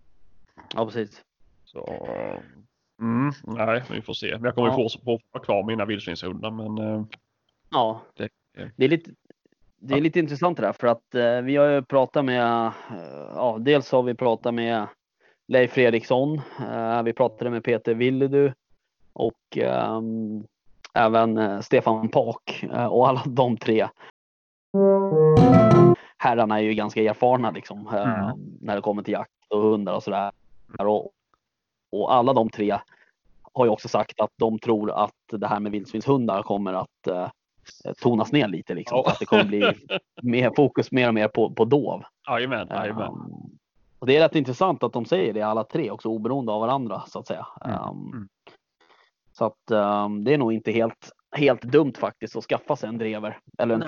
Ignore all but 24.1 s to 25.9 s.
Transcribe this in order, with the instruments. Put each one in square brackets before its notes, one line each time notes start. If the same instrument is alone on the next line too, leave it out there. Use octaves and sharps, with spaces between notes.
[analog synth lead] G3
D#3
[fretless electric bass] B2 F3 C4 [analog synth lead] B3
[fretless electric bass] A#2 F3 A3 [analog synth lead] E5
[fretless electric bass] C3 E3 G#3 [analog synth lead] F4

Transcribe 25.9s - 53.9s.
herrarna är ju ganska erfarna liksom eh, Mm. när det kommer till jakt och hundar och sådär. Och, och alla de tre har ju också sagt att de tror att det här med vildsvinshundar kommer att eh, tonas ner lite liksom. Ja. Att det kommer bli mer fokus mer och mer på, på dov. jajamän, jajamän. Um, och det är rätt intressant att de säger det alla tre också oberoende av varandra så att säga. Mm, Um. Så att um, det är nog inte helt, helt dumt faktiskt att skaffa sig en drever eller en Nej.